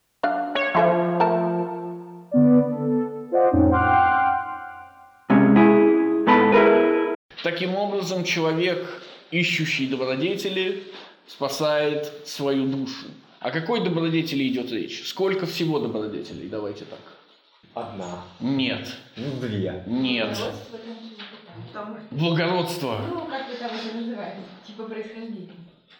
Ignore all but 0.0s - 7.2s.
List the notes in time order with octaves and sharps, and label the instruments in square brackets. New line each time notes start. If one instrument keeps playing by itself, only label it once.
[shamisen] F#3 D4 F5
[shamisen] D4 [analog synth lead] C#5
[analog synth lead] F3 [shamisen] E4 A4 E5
[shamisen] A3 A#4 A5
[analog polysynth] D3 B3 D5
A4
F4 C5 D5 D#5 F#5
F2 A2 C4 C#4 D#4
F#5 G5 C6 D6 F6 F#6
[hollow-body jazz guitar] C3 G#3 C#4
E4 G#4
G#2 B3 A4 B5
E4 G#4 A#4 B4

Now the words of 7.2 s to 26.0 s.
Таким образом, человек, ищущий добродетели, спасает свою душу. О какой добродетели идет речь? Сколько всего добродетелей? Давайте так. Одна. Нет, Ну, две. нет. Благородство. Ну, как вы там это называете? Типа происхождения.